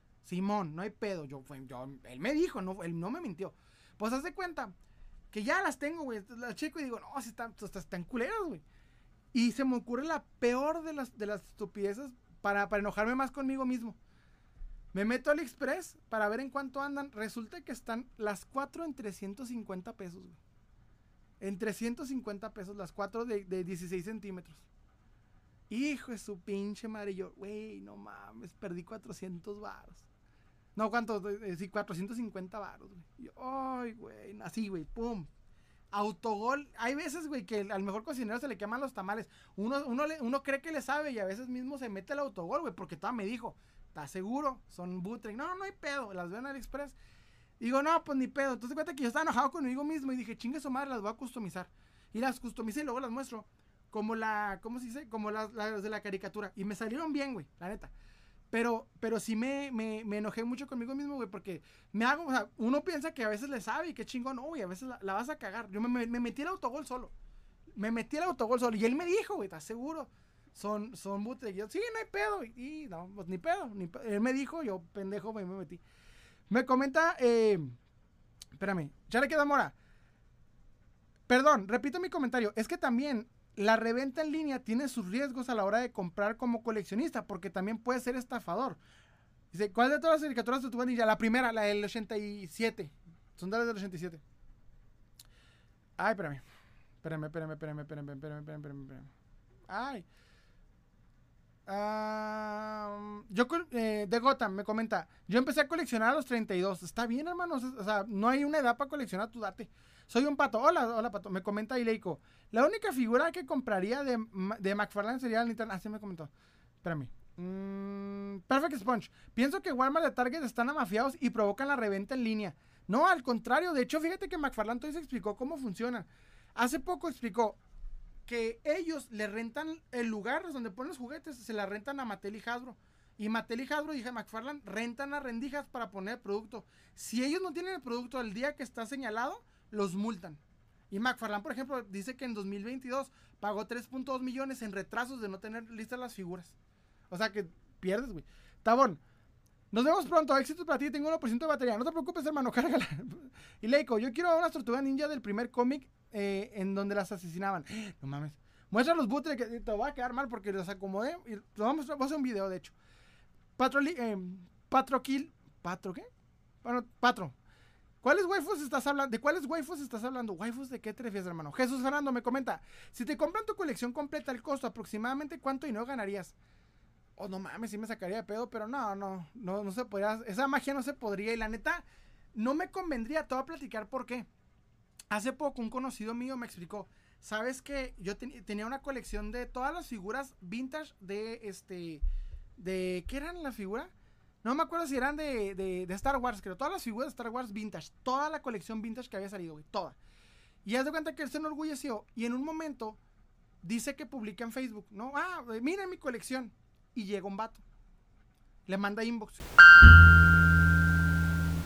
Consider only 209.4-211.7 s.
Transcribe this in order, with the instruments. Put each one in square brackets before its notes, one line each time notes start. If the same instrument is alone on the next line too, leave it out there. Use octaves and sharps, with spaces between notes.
[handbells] F6 G6
[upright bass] E2 C#4